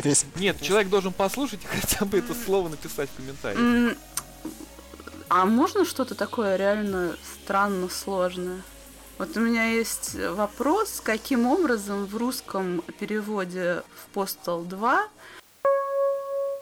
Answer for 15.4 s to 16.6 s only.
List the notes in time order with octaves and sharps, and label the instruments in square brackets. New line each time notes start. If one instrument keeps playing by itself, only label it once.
[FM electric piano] C#5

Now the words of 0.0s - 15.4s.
Нет, человек должен послушать и хотя бы это слово написать в комментарии. А можно что-то такое реально странно сложное? Вот у меня есть вопрос, каким образом в русском переводе в Postal 2